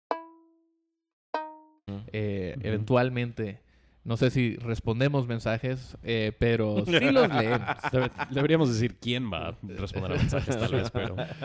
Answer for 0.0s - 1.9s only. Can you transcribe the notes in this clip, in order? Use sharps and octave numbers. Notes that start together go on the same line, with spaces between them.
E4
D#4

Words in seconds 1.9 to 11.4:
Eh. Eventualmente, no sé si respondemos mensajes, eh, pero sí los leemos. Debe- deberíamos decir quién va a responder a mensajes, tal vez, pero.